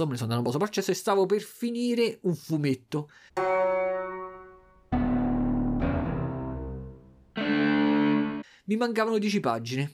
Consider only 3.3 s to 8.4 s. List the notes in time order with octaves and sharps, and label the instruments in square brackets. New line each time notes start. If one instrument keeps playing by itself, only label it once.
[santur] F#3
[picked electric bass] D1 B3
F1 E2 C#3
C2
[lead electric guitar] A3 D4